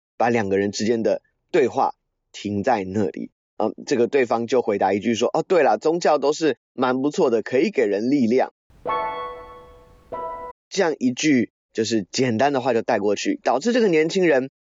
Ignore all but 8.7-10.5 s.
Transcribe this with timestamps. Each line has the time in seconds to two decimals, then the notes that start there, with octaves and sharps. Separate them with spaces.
8.86 B4 E5 A5 C#6
10.12 B4 E5 B5